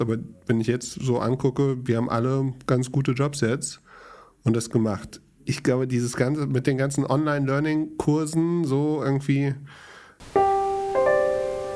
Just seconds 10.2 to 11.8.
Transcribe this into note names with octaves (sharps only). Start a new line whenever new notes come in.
G4
C5
D5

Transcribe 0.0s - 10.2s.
Aber wenn ich jetzt so angucke, wir haben alle ganz gute Jobs jetzt und das gemacht. Ich glaube, dieses ganze mit den ganzen Online-Learning-Kursen, so irgendwie